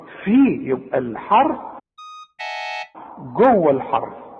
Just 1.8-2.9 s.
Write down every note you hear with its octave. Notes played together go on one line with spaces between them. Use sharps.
D#6
D#5 E5 F#5 G#5 A5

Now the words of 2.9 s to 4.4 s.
جوه الحرف.